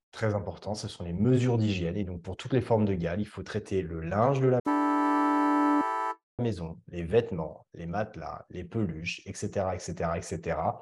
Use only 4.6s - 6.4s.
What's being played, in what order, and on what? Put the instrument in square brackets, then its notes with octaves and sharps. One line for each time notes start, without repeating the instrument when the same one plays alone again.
[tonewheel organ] D4 [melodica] E4 G4 A4